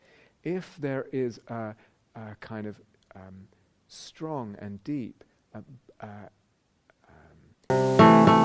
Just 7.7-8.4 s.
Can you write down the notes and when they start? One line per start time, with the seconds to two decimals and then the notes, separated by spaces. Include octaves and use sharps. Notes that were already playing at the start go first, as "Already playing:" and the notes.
Already playing: C3 G3
7.99 E3 A3
8.27 A3